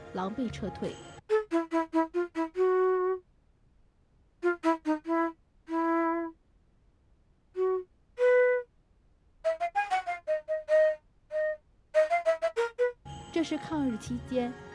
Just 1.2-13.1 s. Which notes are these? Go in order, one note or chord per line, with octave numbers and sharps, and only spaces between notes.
A4
E4
E4
E4
F4
E4
F#4
F4
E4
D#4
E4
E4
F#4
B4
E5
F5
G#5
F#5
F5
D#5
D#5
D#5
D#5
D#5
F5
E5
E5
A#4
B4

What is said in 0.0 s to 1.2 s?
狼狈撤退。